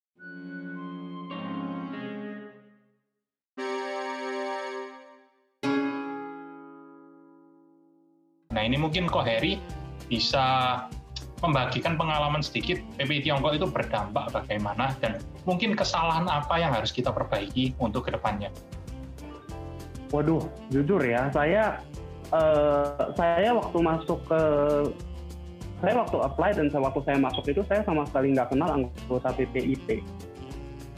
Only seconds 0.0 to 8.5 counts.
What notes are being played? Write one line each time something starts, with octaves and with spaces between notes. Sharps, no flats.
F2 F#3 C#4 F#6
C6
F2 G#2 C4 C#4 D#4 C#5
C3 G#3 G#4
C4 G4 D5 A#5 G#6 C#7
E3 C#4 G#4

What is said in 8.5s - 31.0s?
Nah, ini mungkin Koheri bisa membagikan pengalaman sedikit PPI Tiongkok itu berdampak bagaimana dan mungkin kesalahan apa yang harus kita perbaiki untuk ke depannya. Waduh, jujur ya, saya uh, saya waktu masuk ke saya waktu apply dan waktu saya masuk itu saya sama sekali nggak kenal anggota PPIT